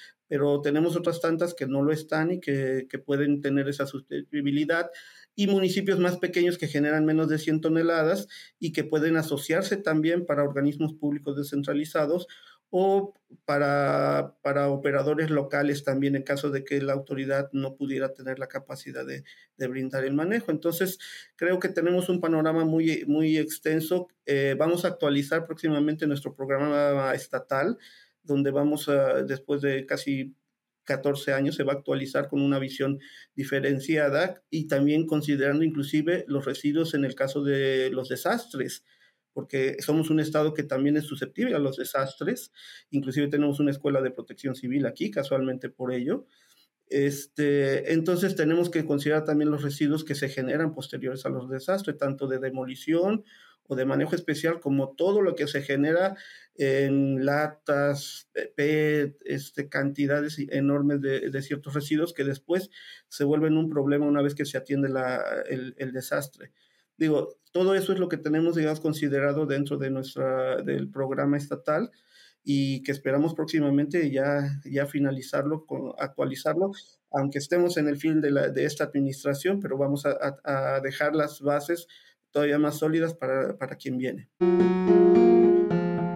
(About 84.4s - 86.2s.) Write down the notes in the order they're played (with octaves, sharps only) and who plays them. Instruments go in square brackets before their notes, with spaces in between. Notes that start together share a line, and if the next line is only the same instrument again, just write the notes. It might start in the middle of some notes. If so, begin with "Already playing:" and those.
Already playing: [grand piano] F#3 [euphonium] F4
[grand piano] F#3
[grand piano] G#3 [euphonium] F4
[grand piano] A#3
G#3
F3
F3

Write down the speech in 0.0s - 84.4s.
pero tenemos otras tantas que no lo están y que, que pueden tener esa sustentabilidad y municipios más pequeños que generan menos de 100 toneladas y que pueden asociarse también para organismos públicos descentralizados o para, para operadores locales también en caso de que la autoridad no pudiera tener la capacidad de, brindar el manejo. Entonces, creo que tenemos un panorama muy, muy extenso. Eh, vamos a actualizar próximamente nuestro programa estatal, donde vamos a, después de casi 14 años, se va a actualizar con una visión diferenciada y también considerando inclusive los residuos en el caso de los desastres porque somos un estado que también es susceptible a los desastres, inclusive tenemos una escuela de protección civil aquí, casualmente por ello. Este, entonces tenemos que considerar también los residuos que se generan posteriores a los desastres, tanto de demolición o de manejo especial, como todo lo que se genera en latas, PET, este, cantidades enormes de, ciertos residuos que después se vuelven un problema una vez que se atiende el desastre. Digo, todo eso es lo que tenemos, digamos, considerado dentro de nuestra, del programa estatal y que esperamos próximamente ya, ya finalizarlo, actualizarlo, aunque estemos en el fin de, la, de esta administración, pero vamos a, dejar las bases todavía más sólidas para, para quien viene.